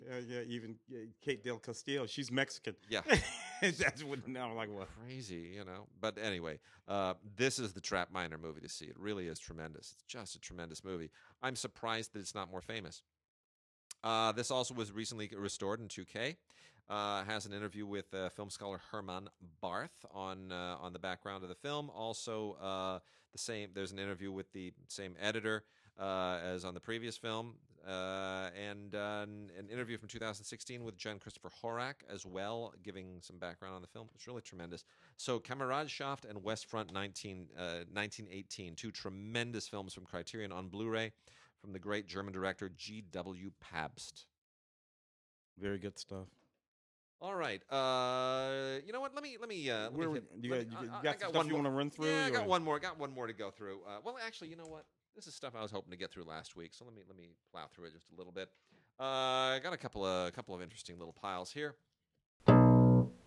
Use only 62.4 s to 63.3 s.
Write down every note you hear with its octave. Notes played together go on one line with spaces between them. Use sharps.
B1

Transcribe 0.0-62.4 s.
Yeah, yeah. Even Kate Del Castillo, she's Mexican. Yeah, that's what. Now, I'm like what? Crazy, you know. But anyway, uh, this is the Trap Miner movie to see. It really is tremendous. It's just a tremendous movie. I'm surprised that it's not more famous. Uh, this also was recently restored in 2K. Uh, has an interview with uh, film scholar Herman Barth on uh, on the background of the film. Also, uh, the same. There's an interview with the same editor uh, as on the previous film, and an, an, interview from 2016 with Jan-Christopher Horak as well, giving some background on the film. It's really tremendous. So, Kameradschaft and West Front 19, 1918, two tremendous films from Criterion on Blu-ray from the great German director G.W. Pabst. Very good stuff. All right. Uh, you know what? Let me let me. Uh, let Where me hit, you, got, you, got, got, stuff you want to run through? Yeah, I got one more. I got one more to go through. Uh, well, actually, you know what? This is stuff I was hoping to get through last week. So let me let me plow through it just a little bit. Uh, I got a couple of a couple of interesting little piles here.